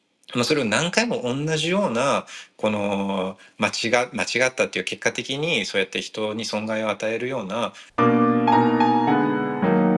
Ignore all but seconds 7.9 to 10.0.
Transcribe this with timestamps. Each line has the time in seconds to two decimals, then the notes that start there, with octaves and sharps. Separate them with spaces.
7.98 B2 A#3 D4 D6
8.47 G#5
8.52 B2 A#3 D#4 A#5
8.80 G#5
9.07 D3 G#3 B3 F#5
9.62 D#3 F#3 A#3 D#4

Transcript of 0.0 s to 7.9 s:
まあ、それを何回も同じようなこの間違間違ったっていう結果的にそうやって人に損害を与えるような